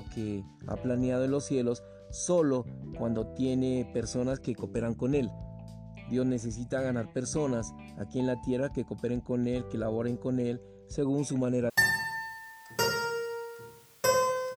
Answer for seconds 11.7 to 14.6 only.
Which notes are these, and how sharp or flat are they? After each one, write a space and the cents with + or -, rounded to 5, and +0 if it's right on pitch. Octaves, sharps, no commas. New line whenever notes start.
A5 +30
A#4 +0
C5 -35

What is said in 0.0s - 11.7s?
que ha planeado en los cielos solo cuando tiene personas que cooperan con Él. Dios necesita ganar personas aquí en la tierra que cooperen con Él, que laboren con Él según su manera